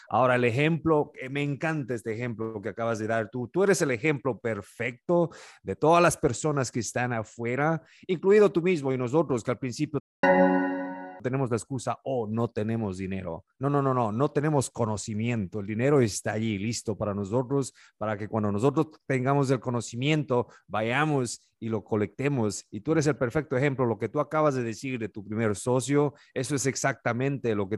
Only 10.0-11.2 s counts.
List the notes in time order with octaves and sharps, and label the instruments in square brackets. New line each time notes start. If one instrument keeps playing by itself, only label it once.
[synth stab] F#3 C#4 F#5 A#5 B5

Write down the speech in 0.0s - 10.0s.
Ahora, el ejemplo, me encanta este ejemplo que acabas de dar tú. Tú eres el ejemplo perfecto de todas las personas que están afuera, incluido tú mismo y nosotros, que al principio